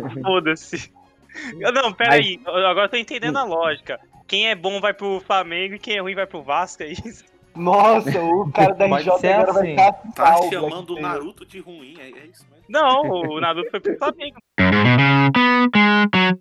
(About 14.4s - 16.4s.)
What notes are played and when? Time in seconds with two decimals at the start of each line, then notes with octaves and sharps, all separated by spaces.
14.59 F#2
14.72 G#2
14.85 B2
14.98 C#3
15.36 B3
15.75 G#3
16.14 F#3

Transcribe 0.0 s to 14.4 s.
Foda-se. Não, pera aí. Agora eu tô entendendo a lógica. Quem é bom vai pro Flamengo e quem é ruim vai pro Vasco, é isso? Nossa, o cara da RJ agora assim. vai estar Tá chamando o. Naruto de ruim, é, é isso mesmo. Não, o Naruto foi pro Flamengo,